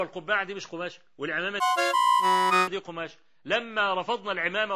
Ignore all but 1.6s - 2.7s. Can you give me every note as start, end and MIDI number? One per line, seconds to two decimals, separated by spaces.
1.61 1.72 78
1.61 1.72 84
1.77 1.88 65
1.77 1.88 73
1.77 1.88 77
1.93 2.20 83
1.93 2.20 84
2.22 2.49 54
2.22 2.49 83
2.51 2.63 54
2.51 2.63 87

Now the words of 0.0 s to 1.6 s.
القبعة دي مش قماش والعمامة